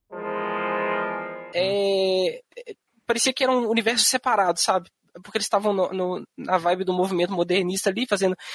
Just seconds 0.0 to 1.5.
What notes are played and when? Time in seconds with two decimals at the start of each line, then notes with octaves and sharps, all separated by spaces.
0.13 E2 F3 G#3 A#4 B4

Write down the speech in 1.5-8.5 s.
é, parecia que era um universo separado, sabe? Porque eles estavam no, no, na vibe do movimento modernista ali, fazendo